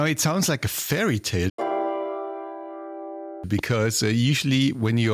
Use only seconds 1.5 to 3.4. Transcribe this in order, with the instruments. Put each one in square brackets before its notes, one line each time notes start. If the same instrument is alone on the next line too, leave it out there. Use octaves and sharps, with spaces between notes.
[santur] E4 G4 D5 F5